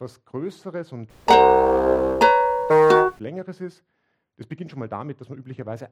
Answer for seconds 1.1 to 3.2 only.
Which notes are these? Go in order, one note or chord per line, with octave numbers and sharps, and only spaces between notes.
C2 C5 F#5 A#5
B4 C#5 A#5
D#3
F#4